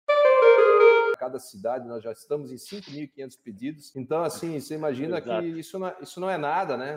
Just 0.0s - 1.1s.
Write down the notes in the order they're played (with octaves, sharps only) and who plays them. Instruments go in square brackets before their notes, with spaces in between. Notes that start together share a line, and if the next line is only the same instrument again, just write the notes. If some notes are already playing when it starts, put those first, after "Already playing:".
[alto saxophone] D5
C5
A#4
G#4
A#4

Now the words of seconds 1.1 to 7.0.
cada cidade, nós já estamos em 5.500 pedidos. Então, assim, você imagina Exato. que isso não, é, isso não é nada, né?